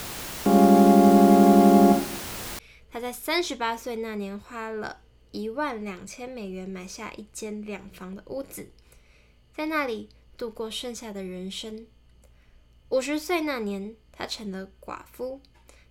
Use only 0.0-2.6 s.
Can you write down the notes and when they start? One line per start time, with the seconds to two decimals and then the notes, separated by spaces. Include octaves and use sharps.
0.46 G3 G#3 C#4 F4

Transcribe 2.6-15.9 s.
他在三十八岁那年花了一万两千美元买下一间两房的屋子，在那里度过剩下的人生。五十岁那年，他成了寡妇，